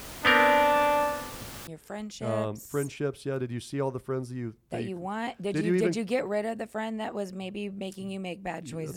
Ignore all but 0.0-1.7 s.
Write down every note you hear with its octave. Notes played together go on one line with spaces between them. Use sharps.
B3 C4 D4 A#4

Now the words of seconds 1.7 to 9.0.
Your friendships. Um, friendships. Yeah. Did you see all the friends that you, that you want. Did, Did you, you even- did you get rid of the friend that was maybe making you make bad choices?